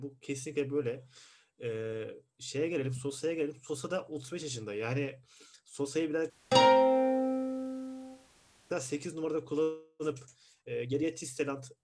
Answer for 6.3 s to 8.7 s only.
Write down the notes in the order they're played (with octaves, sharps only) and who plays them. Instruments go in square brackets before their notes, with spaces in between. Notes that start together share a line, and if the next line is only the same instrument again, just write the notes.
[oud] C4 A#4